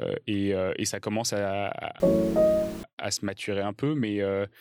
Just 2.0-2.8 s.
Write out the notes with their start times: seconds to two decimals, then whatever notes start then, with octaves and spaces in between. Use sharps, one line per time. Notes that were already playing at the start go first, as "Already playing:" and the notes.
2.02 F#2 E3 A3 C#5
2.36 D#5